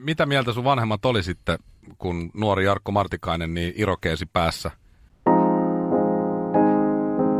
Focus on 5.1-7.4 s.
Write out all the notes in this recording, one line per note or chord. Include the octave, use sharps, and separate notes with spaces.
F3 G#3 C4 D#4 A#5
F3 G#3 C4 D#4
D#3 G#3 C4 D#4 G#5
D#3 G#3 C4 D#4